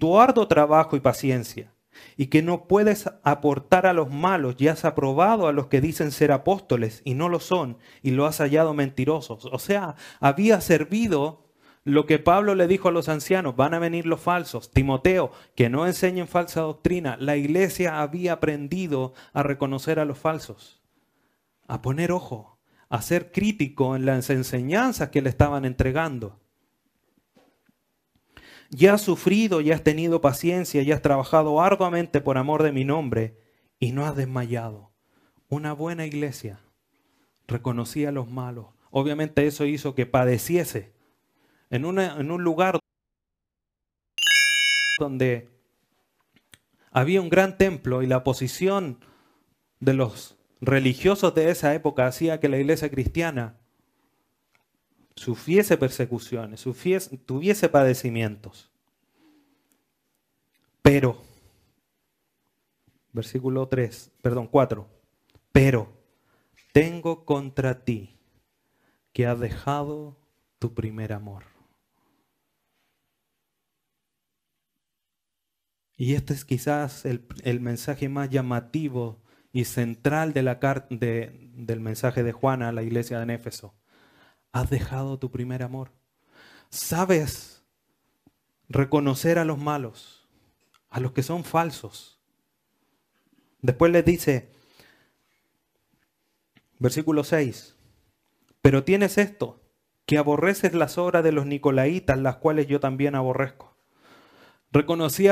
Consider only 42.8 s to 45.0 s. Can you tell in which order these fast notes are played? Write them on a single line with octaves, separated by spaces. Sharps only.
F7 F#7 G#6 C#7 D7